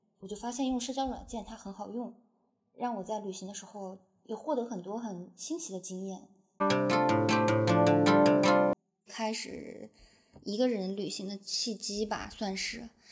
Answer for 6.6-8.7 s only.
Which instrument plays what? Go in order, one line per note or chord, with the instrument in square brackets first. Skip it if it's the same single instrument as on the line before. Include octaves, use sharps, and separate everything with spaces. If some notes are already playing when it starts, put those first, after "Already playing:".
Already playing: [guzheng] G3 D4 G4
C3
A3 F4 A4
A2
A3 C4 G4
A2
F3 D4
D3
G3 F4 A4
C3
G3 C4 F4 A4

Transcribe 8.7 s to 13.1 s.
开始一个人旅行的契机吧，算是。